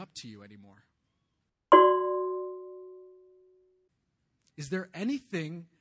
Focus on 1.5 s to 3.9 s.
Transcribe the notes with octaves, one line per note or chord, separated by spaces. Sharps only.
F#4 D5 C6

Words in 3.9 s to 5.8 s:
Is there anything